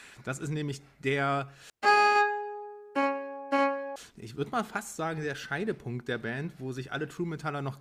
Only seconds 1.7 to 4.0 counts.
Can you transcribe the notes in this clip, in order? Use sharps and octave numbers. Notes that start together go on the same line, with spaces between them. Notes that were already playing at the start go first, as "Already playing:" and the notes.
G#4
C#4
C#4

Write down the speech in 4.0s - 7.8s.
ich würde mal fast sagen, der Scheidepunkt der Band, wo sich alle True Metaller noch